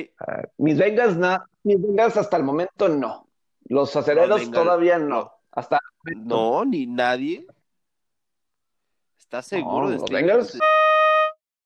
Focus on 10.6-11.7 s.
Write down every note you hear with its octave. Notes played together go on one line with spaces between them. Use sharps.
D#5